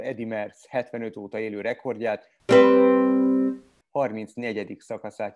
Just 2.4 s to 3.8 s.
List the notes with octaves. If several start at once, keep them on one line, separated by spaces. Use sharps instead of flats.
G3 C4 B4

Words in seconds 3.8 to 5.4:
34. szakaszát